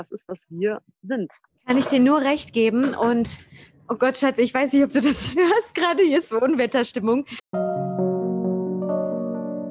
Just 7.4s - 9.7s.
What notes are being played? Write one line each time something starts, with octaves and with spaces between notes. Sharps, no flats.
F#3 D#5 F5
C#3
F#3
A#3
F#3
D4
D5
D4 C#5 D#5
A#3
D4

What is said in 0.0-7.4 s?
das ist, was wir sind. Kann ich dir nur recht geben und Oh Gott, Schatz, ich weiß nicht, ob du das hörst. Gerade hier ist so Unwetterstimmung.